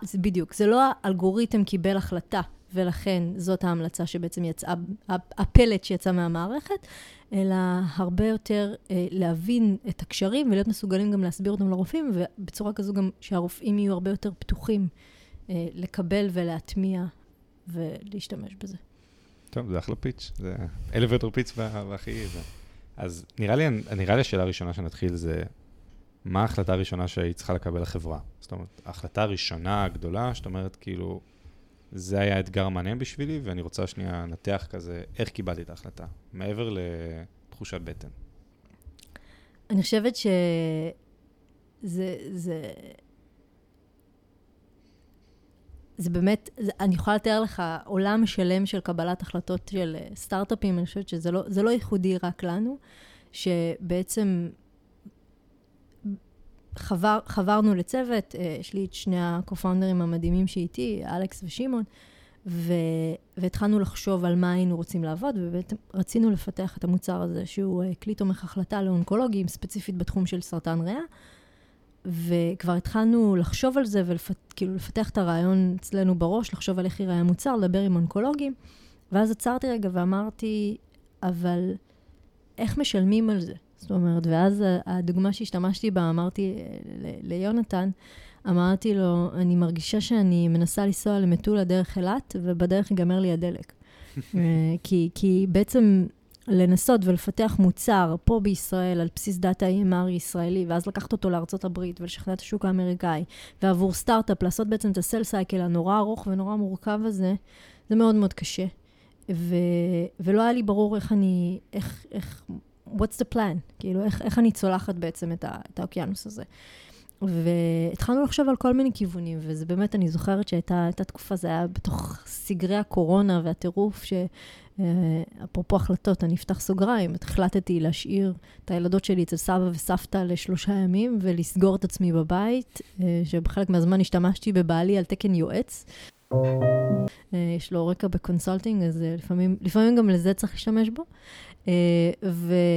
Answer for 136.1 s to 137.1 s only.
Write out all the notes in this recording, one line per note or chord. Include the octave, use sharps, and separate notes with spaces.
C3 C5
C3 D#5
G3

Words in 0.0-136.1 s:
זה בדיוק. זה לא האלגוריתם קיבל החלטה ולכן זאת ההמלצה שבעצם יצאה, הפלט שיצא מהמערכת, אלא הרבה יותר אה, להבין את הקשרים ולהיות מסוגלים גם להסביר אותם לרופאים, ובצורה כזו גם שהרופאים יהיו הרבה יותר פתוחים אה, לקבל ולהטמיע ולהשתמש בזה. טוב, זה אחלה פיץ', זה אלוואטור פיץ' והכי... זה. אז נראה לי, נראה לי השאלה הראשונה שנתחיל זה, מה ההחלטה הראשונה שהיא צריכה לקבל החברה? זאת אומרת, ההחלטה הראשונה הגדולה, זאת אומרת, כאילו, זה היה אתגר מעניין בשבילי, ואני רוצה שנייה לנתח כזה, איך קיבלתי את ההחלטה, מעבר לתחושת בטן. אני חושבת שזה, זה, זה באמת, זה, אני יכולה לתאר לך עולם שלם של קבלת החלטות של אה, סטארט-אפים, אני חושבת שזה לא, לא ייחודי רק לנו, שבעצם חבר, חברנו לצוות, אה, יש לי את שני הקו-פאונדרים המדהימים שאיתי, אלכס ושמעון, והתחלנו לחשוב על מה היינו רוצים לעבוד, ובאמת רצינו לפתח את המוצר הזה, שהוא אה, כלי תומך החלטה לאונקולוגים, ספציפית בתחום של סרטן ריאה. וכבר התחלנו לחשוב על זה וכאילו לפתח את הרעיון אצלנו בראש, לחשוב על איך ייראה המוצר, לדבר עם אונקולוגים. ואז עצרתי רגע ואמרתי, אבל איך משלמים על זה? זאת אומרת, ואז הדוגמה שהשתמשתי בה, אמרתי ליונתן, אמרתי לו, אני מרגישה שאני מנסה לנסוע למטולה דרך אילת, ובדרך ייגמר לי הדלק. אה, כי, כי בעצם לנסות ולפתח מוצר פה בישראל על בסיס דאטה EMR ישראלי, ואז לקחת אותו לארצות הברית ולשכנע את השוק האמריקאי, ועבור סטארט-אפ לעשות בעצם את הסל סייקל הנורא ארוך ונורא מורכב הזה, זה מאוד מאוד קשה. ו, ולא היה לי ברור איך אני, איך, איך what's the plan? כאילו, איך, איך אני צולחת בעצם את, ה, את האוקיינוס הזה. והתחלנו לחשוב על כל מיני כיוונים, וזה באמת, אני זוכרת שהייתה תקופה, זה היה בתוך סגרי הקורונה והטירוף, שאפרופו החלטות, אני אפתח סוגריים, החלטתי להשאיר את הילדות שלי אצל סבא וסבתא לשלושה ימים, ולסגור את עצמי בבית, אה, שבחלק מהזמן השתמשתי בבעלי על תקן יועץ.